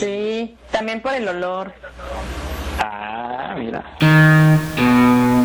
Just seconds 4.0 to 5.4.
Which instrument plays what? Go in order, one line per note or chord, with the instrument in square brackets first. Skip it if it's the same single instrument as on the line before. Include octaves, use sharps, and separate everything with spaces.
[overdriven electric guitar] D#3
B2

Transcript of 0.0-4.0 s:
Sí, también por el olor. Mira,